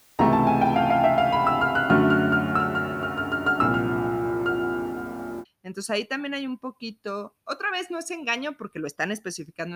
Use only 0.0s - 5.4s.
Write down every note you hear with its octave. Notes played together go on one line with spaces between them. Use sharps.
C#2 C3 E3 A3 A#5
A5
G#5
G5
F5
F5
E5
F5
B5
E6
F6
F#6
F#2 D3 F#3 A3 F6
F6
F6
E6
F6
F6
F6
F6
F6
F6
C2 A#2 F3 E6
F6
F6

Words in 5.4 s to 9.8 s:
Entonces ahí también hay un poquito, otra vez no es engaño porque lo están especificando